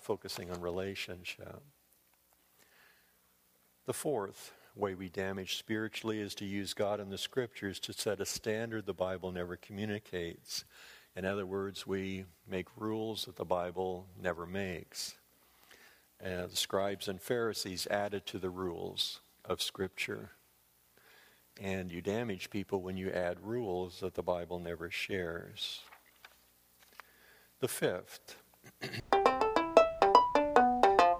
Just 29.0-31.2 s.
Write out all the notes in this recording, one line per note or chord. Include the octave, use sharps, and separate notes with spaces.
G4
C4
A4
E4
E5
G3
B5
D4
B3
G3
F3